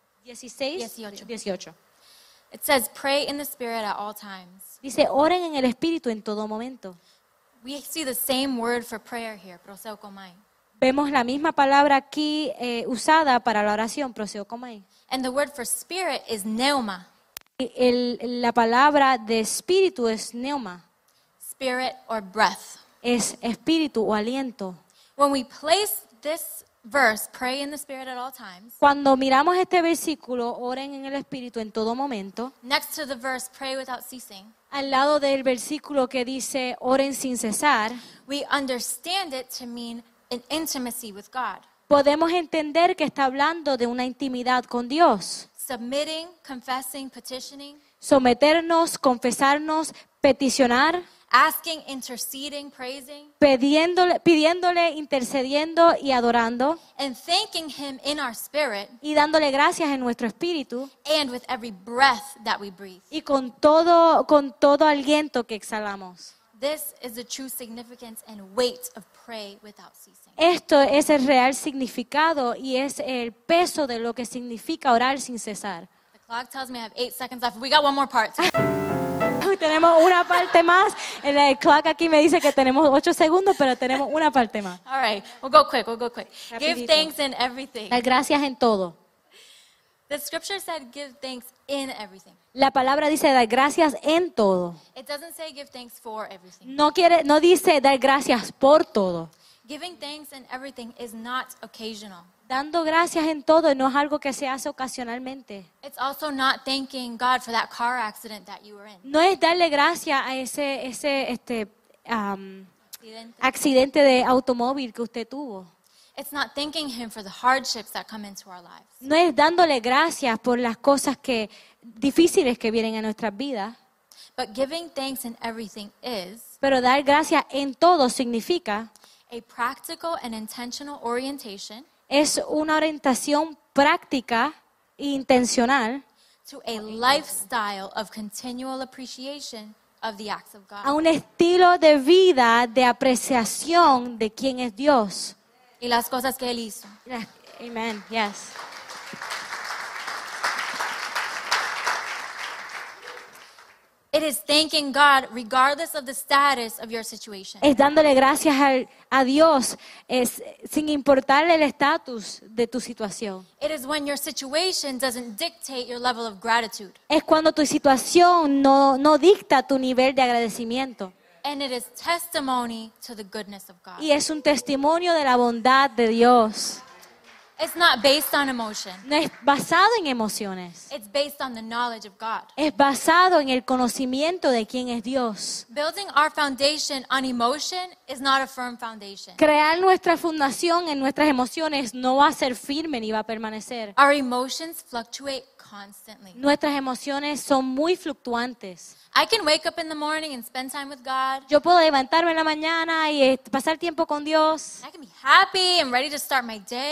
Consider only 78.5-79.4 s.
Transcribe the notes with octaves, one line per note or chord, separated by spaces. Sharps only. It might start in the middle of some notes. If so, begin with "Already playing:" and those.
F#2 D3 G3 E5
F2 C#3 F#3
C3 E3 A3 D4 E5